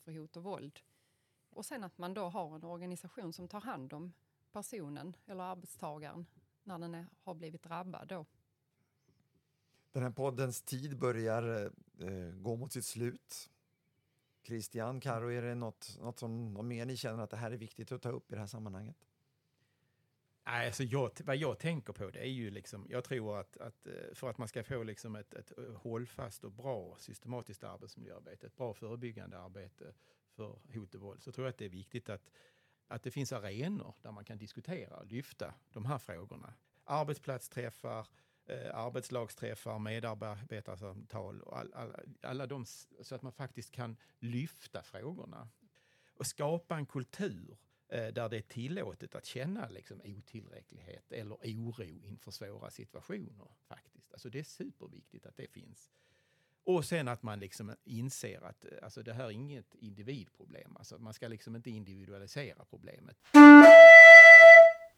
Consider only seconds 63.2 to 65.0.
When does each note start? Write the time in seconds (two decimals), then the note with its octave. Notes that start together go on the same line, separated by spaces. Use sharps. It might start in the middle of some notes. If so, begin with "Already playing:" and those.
63.34 D4
63.62 E5